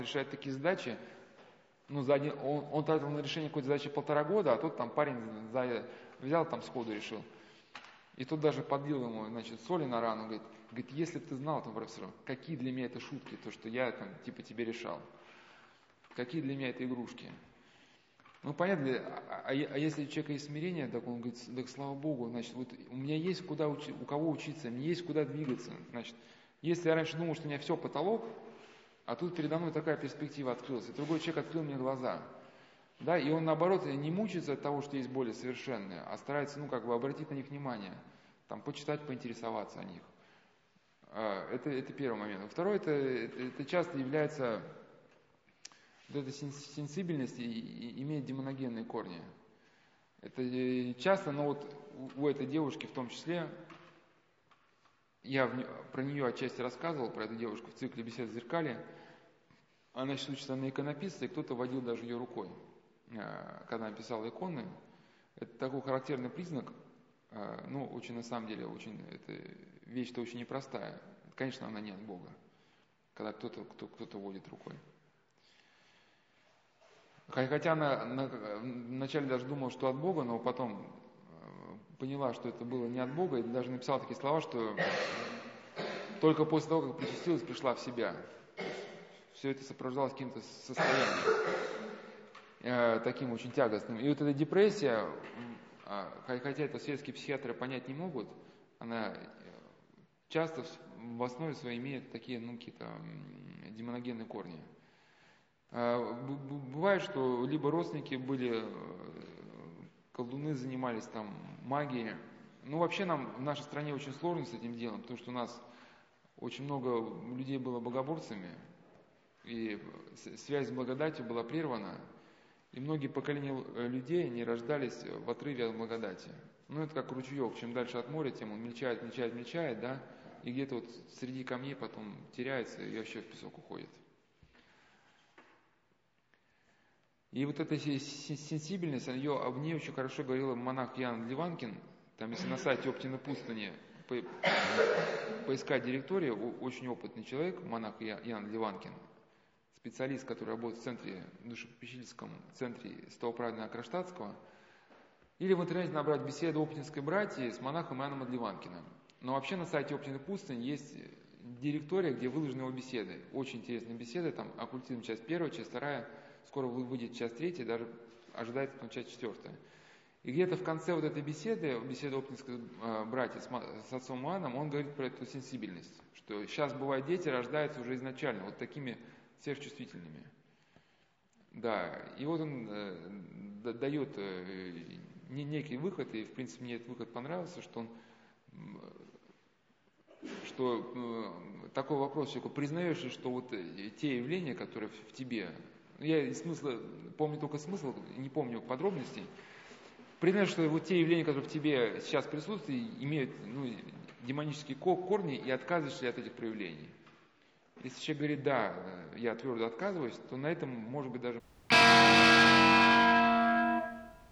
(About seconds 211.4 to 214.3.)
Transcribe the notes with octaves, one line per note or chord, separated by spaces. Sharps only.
A#3 E4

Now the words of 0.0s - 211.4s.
решает такие задачи, ну, за один, он, он тратил на решение какой-то задачи полтора года, а тут там парень за, взял, там сходу решил. И тут даже подлил ему, значит, соли на рану, говорит, говорит, если бы ты знал, там, профессор, какие для меня это шутки, то, что я там, типа, тебе решал. Какие для меня это игрушки. Ну, понятно ли, а, а, а если у человека есть смирение, так он говорит, так слава Богу, значит, вот у меня есть куда учи, у кого учиться, мне есть куда двигаться. Значит, если я раньше думал, что у меня все потолок, а тут передо мной такая перспектива открылась, и другой человек открыл мне глаза. Да, и он, наоборот, не мучается от того, что есть более совершенные, а старается, ну, как бы обратить на них внимание, там, почитать, поинтересоваться о них. А, это, это первый момент. Второй, это, это часто является, вот эта сенсибельность имеет демоногенные корни. Это э, часто, но вот у этой девушки в том числе, я про нее отчасти рассказывал, про эту девушку в цикле бесед в зеркале. Она сейчас учится на иконописца, и кто-то водил даже ее рукой, э, когда она писала иконы. Это такой характерный признак, э, ну, очень на самом деле, очень, это вещь-то очень непростая. Конечно, она не от Бога, когда кто-то кто, кто водит рукой. Хотя она на, вначале даже думала, что от Бога, но потом поняла, что это было не от Бога, и даже написала такие слова, что только после того, как причастилась, пришла в себя. Все это сопровождалось каким-то состоянием, э, таким очень тягостным. И вот эта депрессия, э, хотя это светские психиатры понять не могут, она э, часто в основе своей имеет такие, ну, какие-то демоногенные корни. Э, бывает, что либо родственники были колдуны занимались там магией. Ну, вообще нам в нашей стране очень сложно с этим делом, потому что у нас очень много людей было богоборцами, и связь с благодатью была прервана, и многие поколения э, людей, они рождались в отрыве от благодати. Ну, это как ручеек, чем дальше от моря, тем он мельчает, мельчает, мельчает, да, и где-то вот среди камней потом теряется и вообще в песок уходит. И вот эта сенсибельность, ее, об ней очень хорошо говорил монах Ян Ливанкин. Там, если на сайте Оптины пустыни по, поискать директорию, очень опытный человек, монах Ян Ливанкин, специалист, который работает в центре, душепопечительском центре Святого Праведного Кронштадтского, или в интернете набрать беседу Оптинской братьи с монахом Иоанном Адливанкиным. Но вообще на сайте Оптины пустыни есть директория, где выложены его беседы. Очень интересные беседы, там оккультизм часть первая, часть вторая– скоро выйдет часть третья, даже ожидается потом часть четвертая. И где-то в конце вот этой беседы, беседы Оптинского э, братья с, с отцом Иоанном, он говорит про эту сенсибельность, что сейчас бывает дети рождаются уже изначально вот такими сверхчувствительными. Да, и вот он э, дает э, некий выход, и в принципе мне этот выход понравился, что он что э, такой вопрос человеку, признаешь ли, что вот э, те явления, которые в, в тебе я смысла, помню только смысл, не помню подробностей. Признай, что вот те явления, которые в тебе сейчас присутствуют, имеют ну, демонические корни, и отказываешься от этих проявлений. Если человек говорит, да, я твердо отказываюсь, то на этом может быть даже